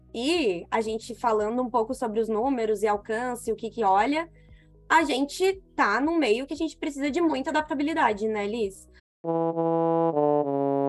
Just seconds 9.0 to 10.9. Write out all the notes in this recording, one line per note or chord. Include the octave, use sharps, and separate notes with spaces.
E3
E3
D3
C#3